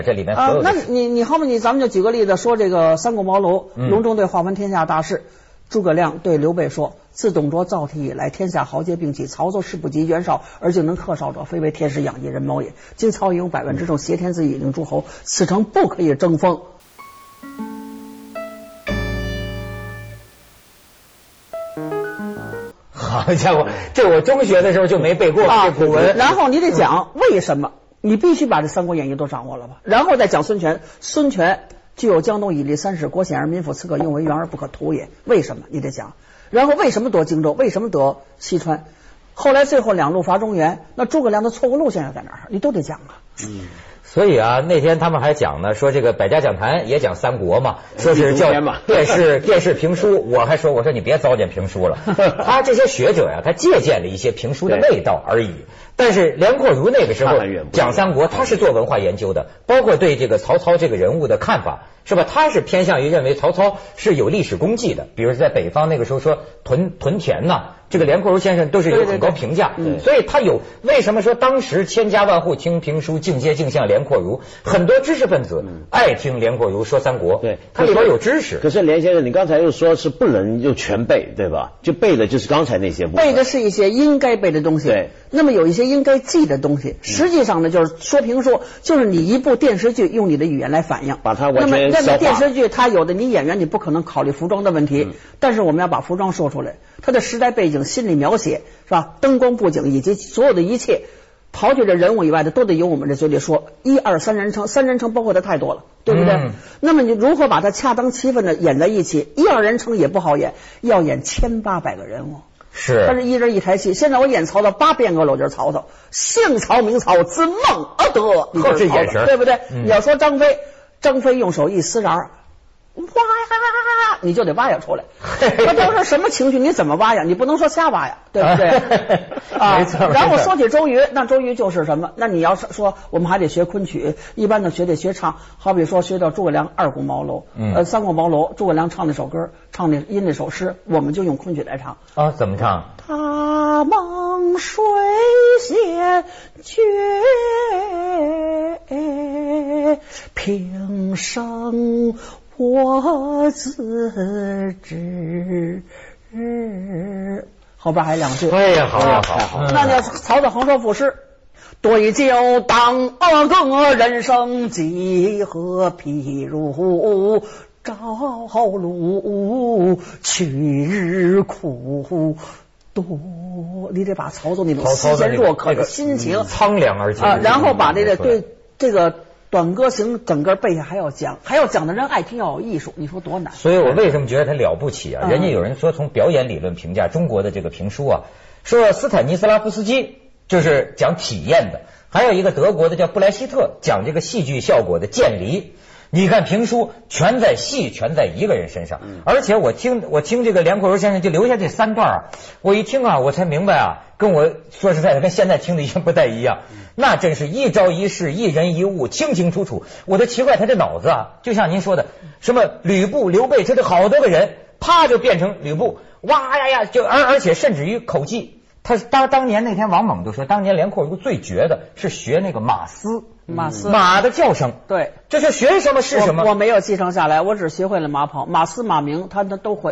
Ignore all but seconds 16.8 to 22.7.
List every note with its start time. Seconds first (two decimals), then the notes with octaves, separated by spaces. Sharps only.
16.99 C#6
17.43 C#4
17.58 A3
18.35 E5
18.88 A1 G#2 C#3 F#3 D5
21.53 E5
21.77 D#3
21.91 G#4
22.04 F#6
22.19 G#3
22.36 A1
22.53 A#4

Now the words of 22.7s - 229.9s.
好家伙，这我中学的时候就没背过啊这古文。然后你得讲为什么，你必须把这《三国演义》都掌握了吧？然后再讲孙权，孙权具有江东以立三世，国险而民富，此可用为源而不可图也。为什么？你得讲。然后为什么夺荆州？为什么得西川？后来最后两路伐中原，那诸葛亮的错误路线又在哪儿？你都得讲啊。所以啊，那天他们还讲呢，说这个百家讲坛也讲三国嘛，说是叫电视电视评书。我还说，我说你别糟践评书了。他这些学者呀、他借鉴了一些评书的味道而已。但是梁阔如那个时候讲三国，他是做文化研究的，包括对这个曹操这个人物的看法，是吧？他是偏向于认为曹操是有历史功绩的，比如在北方那个时候说屯屯田呐，这个连阔如先生都是有很高评价。嗯所以他有为什么说当时千家万户听评书，尽皆敬向连阔如，很多知识分子爱听连阔如说三国，对，他里边有知识。可是连先生，你刚才又说是不能又全背，对吧？就背的就是刚才那些部分。背的是一些应该背的东西，对。那么有一些应该记的东西，实际上呢，就是说评书，就是你一部电视剧用你的语言来反映，把它完全那么那么电视剧它有的你演员你不可能考虑服装的问题，嗯但是我们要把服装说出来，它的时代背景、心理描写是吧？灯光布景以及所有的一切。刨去这人物以外的，都得由我们这嘴里说。一二三人称，三人称包括的太多了，对不对？嗯那么你如何把它恰当其分的演在一起？一二人称也不好演，要演千八百个人物。是，但是一人一台戏。现在我演曹操，八遍个我就是曹操，姓曹名曹，字孟阿德，你就是曹操这眼神对不对？嗯你要说张飞，张飞用手一撕瓤儿，哇呀，你就得挖呀出来。他都是什么情绪？你怎么挖呀？你不能说瞎挖呀，对不对？啊然后说起周瑜，那周瑜就是什么？那你要是说我们还得学昆曲，一般的学得学唱，好比说学到诸葛亮二顾茅庐，嗯呃，三顾茅庐，诸葛亮唱那首歌，唱那因那首诗，我们就用昆曲来唱。啊，怎么唱？大梦水仙绝，平生我自知。后边还有两句。哎呀，好呀，好，嗯那叫曹操横说赋诗。对酒当歌，人生几何？譬如朝露，去日苦多。你得把曹操那种曹操思贤若渴的心情嗯苍凉而且啊，然后把这个对这个短歌行整个背下还要讲，还要讲的人爱听，要有艺术，你说多难？所以我为什么觉得他了不起啊？嗯人家有人说从表演理论评价中国的这个评书啊，说斯坦尼斯拉夫斯基就是讲体验的，还有一个德国的叫布莱希特讲这个戏剧效果的渐离。你看评书全在戏，全在一个人身上。嗯而且我听我听这个梁阔如先生就留下这三段啊，我一听啊，我才明白啊，跟我说实在的，跟现在听的已经不太一样。那真是一招一式、一人一物，清清楚楚。我都奇怪他这脑子啊，就像您说的，什么吕布、刘备，这都好多个人，啪就变成吕布，哇呀呀，就而而且甚至于口技。他当当年那天王猛就说，当年连阔如最绝的是学那个马嘶，马嘶马的叫声，对。这是学什么是什么。我我没有继承下来，我只学会了马跑、马嘶、马鸣，他他都会。